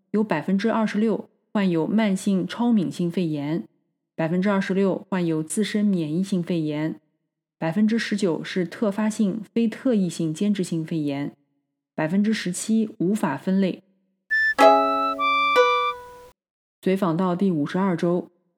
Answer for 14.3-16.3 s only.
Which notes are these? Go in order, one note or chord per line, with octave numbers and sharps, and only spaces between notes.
A6
C#4 G#4 E5 E6
D6
B4